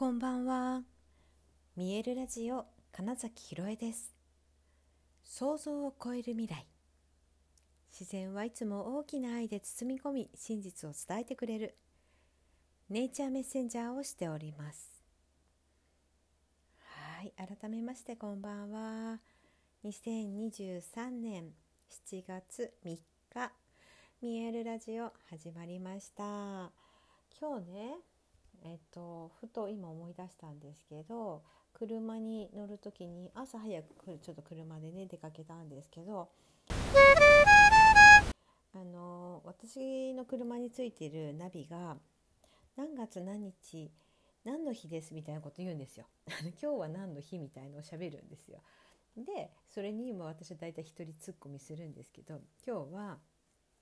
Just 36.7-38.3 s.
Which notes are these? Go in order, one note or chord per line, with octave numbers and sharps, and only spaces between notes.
C#5
E5
D5
G#5
A5
G#5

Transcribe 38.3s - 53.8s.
あの私の車についてるナビが何月何日何の日ですみたいなこと言うんですよ。今日は何の日みたいのを喋るんですよ。でそれに今私は大体一人ツッコミするんですけど今日は